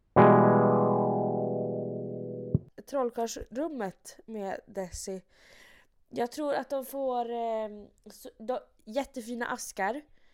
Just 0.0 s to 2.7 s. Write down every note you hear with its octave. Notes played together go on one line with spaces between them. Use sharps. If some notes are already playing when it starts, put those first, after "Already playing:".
B2 E3 G3 G#3